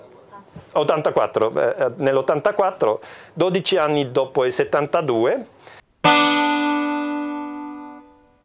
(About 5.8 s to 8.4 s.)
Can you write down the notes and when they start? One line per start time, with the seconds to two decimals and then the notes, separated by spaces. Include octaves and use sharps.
6.04 B3 D4